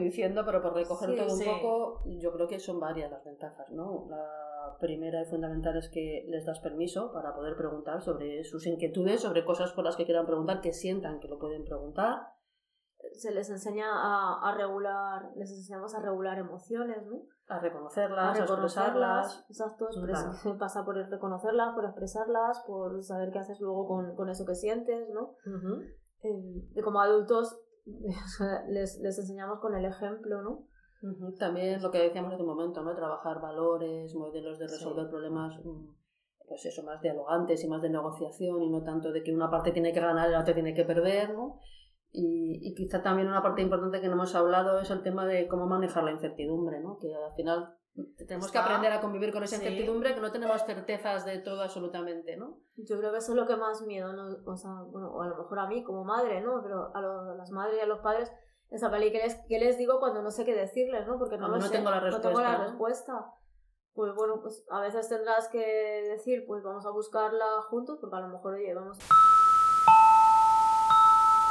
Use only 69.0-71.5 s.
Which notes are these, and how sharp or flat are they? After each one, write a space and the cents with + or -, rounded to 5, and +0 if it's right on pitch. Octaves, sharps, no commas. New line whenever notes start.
E6 -15
A5 +15
E6 -10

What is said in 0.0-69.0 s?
diciendo, pero por recoger Sí, todo un poco, yo creo que son varias las ventajas, ¿no? La primera y fundamental es que les das permiso para poder preguntar sobre sus inquietudes, sobre cosas por las que quieran preguntar, que sientan que lo pueden preguntar. Se les enseña a, a regular, les enseñamos a regular emociones, ¿no? a reconocerlas, a, reconocerlas, expresarlas. exacto, Claro. pasa por reconocerlas, por expresarlas, por saber qué haces luego con, con eso que sientes, ¿no? Eh, de como adultos les, les enseñamos con el ejemplo, ¿no? También lo que decíamos hace un momento, ¿no? Trabajar valores, modelos de resolver Sí. problemas, mm, pues eso, más dialogantes y más de negociación y no tanto de que una parte tiene que ganar y la otra tiene que perder, ¿no? Y, y quizá también una parte importante que no hemos hablado es el tema de cómo manejar la incertidumbre, ¿no? Que al final tenemos que Está- aprender a convivir con esa sí. incertidumbre, que no tenemos certezas de todo absolutamente, ¿no? Yo creo que eso es lo que más miedo, ¿no? o, sea, bueno, o a lo mejor a mí como madre, ¿no? Pero a, lo- a las madres y a los padres, esa peli, ¿qué les, qué les digo cuando no sé qué decirles, ¿no? Porque no Cuando lo no sé, tengo la no tengo la respuesta, ¿no? respuesta. Pues bueno, pues a veces tendrás que decir, pues vamos a buscarla juntos, porque a lo mejor, oye, vamos